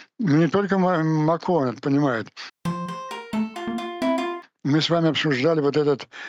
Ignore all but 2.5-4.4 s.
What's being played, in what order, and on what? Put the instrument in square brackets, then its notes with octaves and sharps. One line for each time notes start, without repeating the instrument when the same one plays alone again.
[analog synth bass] F3 [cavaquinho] C5
[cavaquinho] C5
A#4
[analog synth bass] A3 [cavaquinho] A4
[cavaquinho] F4
[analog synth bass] A#3
[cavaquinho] F4
[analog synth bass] C4 [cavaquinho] E4
[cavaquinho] F4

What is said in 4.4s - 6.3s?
Мы с вами обсуждали вот этот